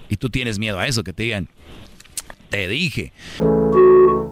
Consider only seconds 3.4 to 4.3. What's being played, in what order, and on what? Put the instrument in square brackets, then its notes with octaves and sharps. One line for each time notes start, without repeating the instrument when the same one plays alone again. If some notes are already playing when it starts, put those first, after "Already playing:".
Already playing: [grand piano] C#2 C#3 E3 A3
[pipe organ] F#4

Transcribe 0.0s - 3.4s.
Y tú tienes miedo a eso, que te digan, te dije.